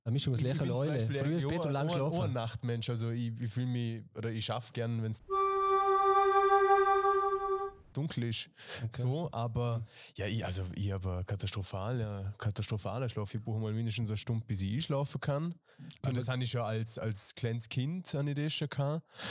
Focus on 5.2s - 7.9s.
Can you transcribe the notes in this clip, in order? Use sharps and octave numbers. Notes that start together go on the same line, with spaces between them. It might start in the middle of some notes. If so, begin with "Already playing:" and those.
G4 D6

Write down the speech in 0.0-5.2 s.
Eine Mischung aus Lecher Leule. Frühes Bett und lang schlafen. Ich bin ein Nachtmensch, also ich, ich fühle mich, oder ich schaffe gern, wenn es